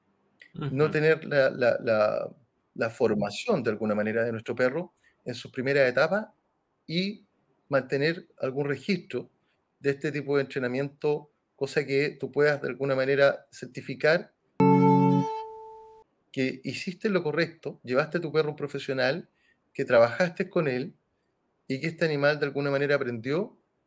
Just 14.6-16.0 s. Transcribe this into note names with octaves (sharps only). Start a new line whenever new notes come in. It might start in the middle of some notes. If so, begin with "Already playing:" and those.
Already playing: C#3 F#3 C#4 A4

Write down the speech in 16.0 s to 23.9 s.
que hiciste lo correcto, llevaste a tu perro un profesional que trabajaste con él y que este animal de alguna manera aprendió